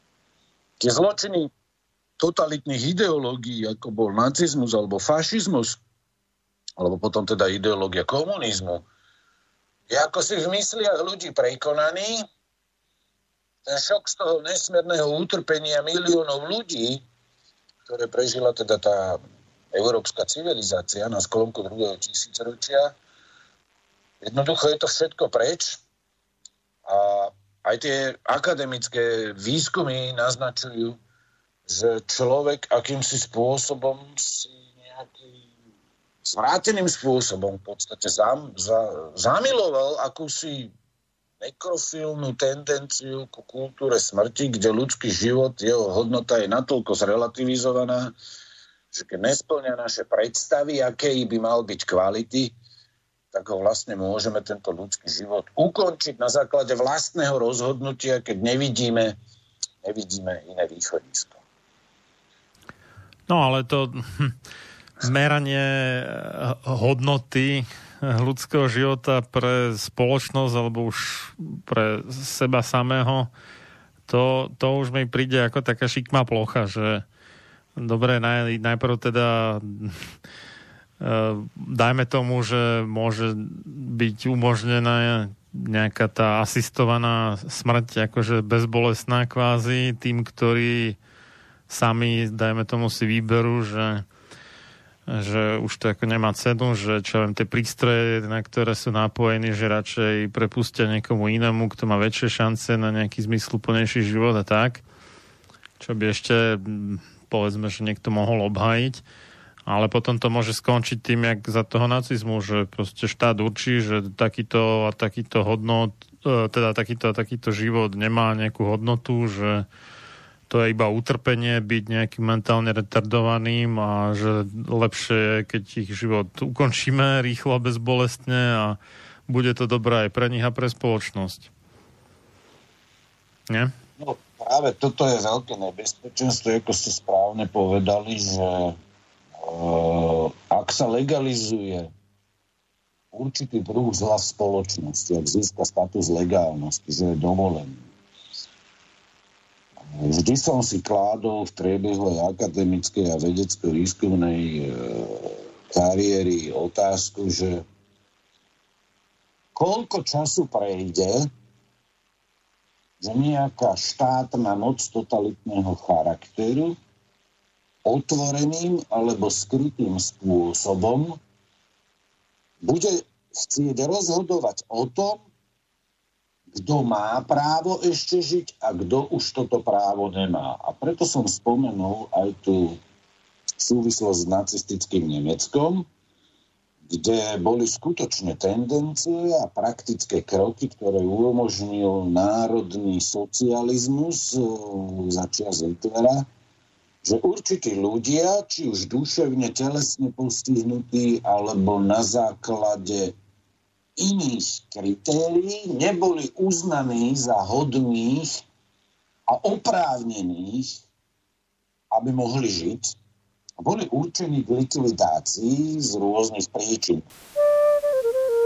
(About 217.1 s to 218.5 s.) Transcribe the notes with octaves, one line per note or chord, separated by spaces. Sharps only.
D5
D5
C5
A#4
C5
A#4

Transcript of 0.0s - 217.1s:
Tie zločiny totalitných ideológií, ako bol nacizmus alebo fašizmus, alebo potom teda ideológia komunizmu, je ako si v mysliach ľudí prekonaný ten šok z toho nesmierneho utrpenia miliónov ľudí, ktoré prežila teda tá európska civilizácia na sklonku druhého tisícročia, jednoducho je to všetko preč a aj tie akademické výskumy naznačujú, že človek akýmsi spôsobom si nejaký zvráteným spôsobom v podstate zam, za, zamiloval akúsi nekrofilnú tendenciu ku kultúre smrti, kde ľudský život, jeho hodnota je natoľko zrelativizovaná, nesplňa naše predstavy, aké by mal byť kvality, tak ho vlastne môžeme tento ľudský život ukončiť na základe vlastného rozhodnutia, keď nevidíme, nevidíme iné východisko. No ale to hm, meranie hodnoty ľudského života pre spoločnosť alebo už pre seba samého, to, to už mi príde ako taká šikmá plocha, že dobre, naj, najprv teda eh, dajme tomu, že môže byť umožnená nejaká tá asistovaná smrť, akože bezbolestná kvázi, tým, ktorí sami, dajme tomu, si vyberú, že že už to ako nemá cenu, že čo len tie prístroje, na ktoré sú napojení, že radšej prepustia niekomu inému, kto má väčšie šance na nejaký zmysluplnejší život a tak. Čo by ešte, povedzme, že niekto mohol obhájiť. Ale potom to môže skončiť tým, jak za toho nacizmu, že proste štát určí, že takýto a takýto hodnot, e, teda takýto a takýto život nemá nejakú hodnotu, že to je iba utrpenie byť nejakým mentálne retardovaným a že lepšie je, keď ich život ukončíme rýchlo a bezbolestne a bude to dobré aj pre nich a pre spoločnosť. Nie? No práve toto je veľké nebezpečenstvo, ako ste správne povedali, že e, ak sa legalizuje určitý druh zla spoločnosti, ak získa status legálnosti, že je dovolený, Vždy som si kládol v priebehu akademickej a vedecko-výskumnej e, kariéry otázku, že koľko času prejde, nejaká štátna moc totalitného charakteru otvoreným alebo skrytým spôsobom bude chcieť rozhodovať o tom, kto má právo ešte žiť a kto už toto právo nemá. A preto som spomenul aj tú súvislosť s nacistickým Nemeckom, kde boli skutočne tendencie a praktické kroky, ktoré umožnil národný socializmus e, za čias Hitlera, že určití ľudia, či už duševne, telesne postihnutí, alebo na základe iných kritérií neboli uznaní za hodných a oprávnených, aby mohli žiť, boli určení k likvidácii z rôznych príčin.